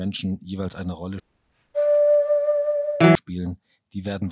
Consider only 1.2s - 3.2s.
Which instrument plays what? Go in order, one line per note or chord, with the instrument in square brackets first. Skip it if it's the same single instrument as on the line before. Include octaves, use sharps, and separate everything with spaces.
[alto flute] D5
[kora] E3 F#3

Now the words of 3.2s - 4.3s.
spielen, die werden